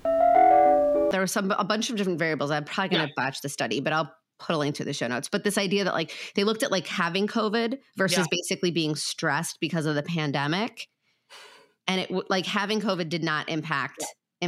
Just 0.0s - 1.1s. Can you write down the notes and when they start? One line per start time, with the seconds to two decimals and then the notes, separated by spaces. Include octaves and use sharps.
0.05 C#4 E5
0.20 F5
0.35 E4 G#4 F#5
0.51 D5
0.65 C#4 D5
0.94 E4 G#4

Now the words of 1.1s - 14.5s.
There were some a bunch of different variables. I'm probably going to yeah. botch the study, but I'll put a link to the show notes. But this idea that like they looked at like having COVID versus yeah. basically being stressed because of the pandemic, and it like having COVID did not impact yeah.